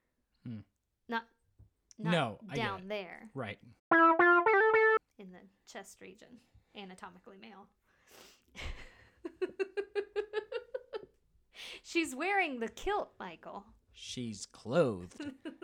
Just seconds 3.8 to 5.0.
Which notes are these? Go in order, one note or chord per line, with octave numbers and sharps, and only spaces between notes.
E4
F4
A4
G4
A4
A4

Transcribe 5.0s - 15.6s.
in the chest region, anatomically male. She's wearing the kilt, Michael. She's clothed.